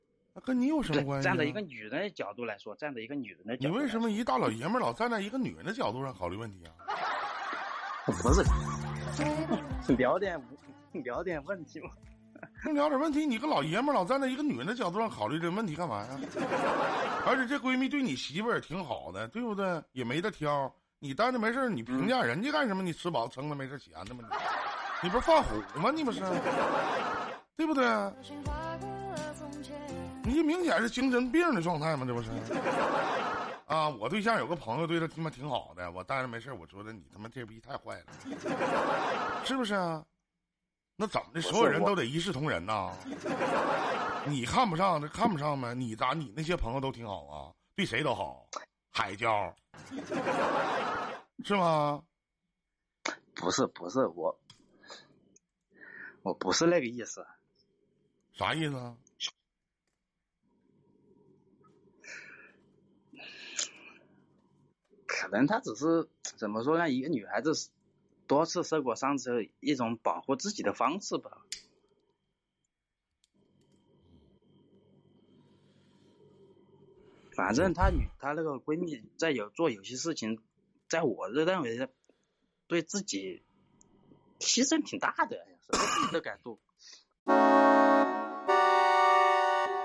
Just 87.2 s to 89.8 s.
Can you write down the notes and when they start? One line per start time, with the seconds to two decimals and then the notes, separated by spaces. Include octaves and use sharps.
87.28 A3 C#4 D#4 F#4
88.48 F#4 G4 D5 F#5 A#5